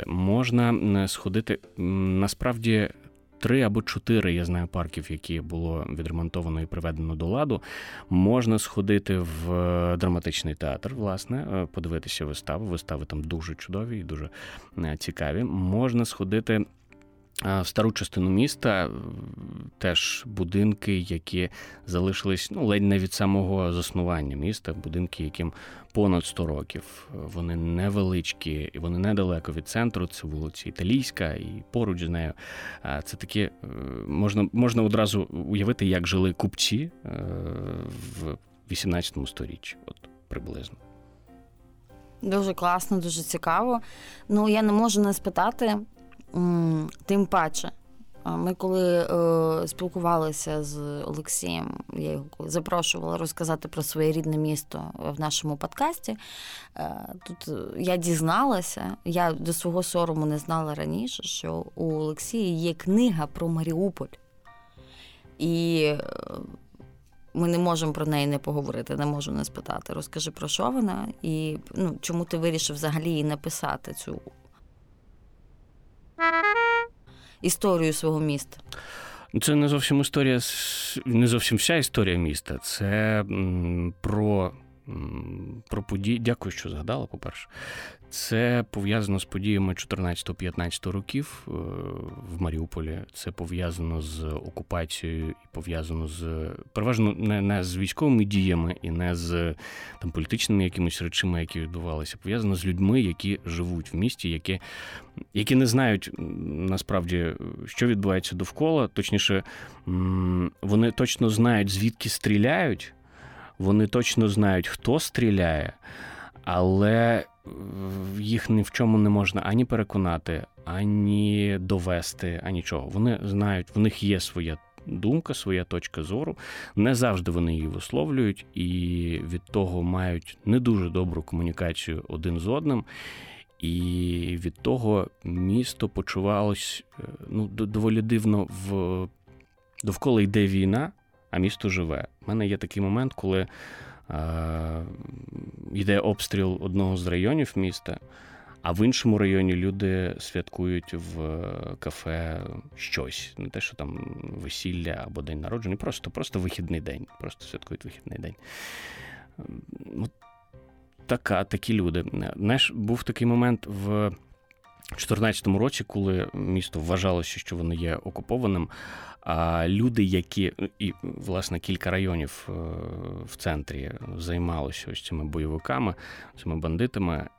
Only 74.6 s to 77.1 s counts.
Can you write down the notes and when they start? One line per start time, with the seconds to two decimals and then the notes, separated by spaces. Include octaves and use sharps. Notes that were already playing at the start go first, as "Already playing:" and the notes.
76.20 E4
76.31 E4
76.43 G#4
76.55 A#4